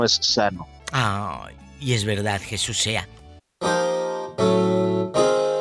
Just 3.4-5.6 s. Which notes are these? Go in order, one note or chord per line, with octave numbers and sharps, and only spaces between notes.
F3 A#3 D#4 G4 C5
A2 F#3 A3 C#4
D#3 G#3 C4 F4 G#4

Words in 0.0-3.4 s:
es sano. Ay, y es verdad, Jesús sea.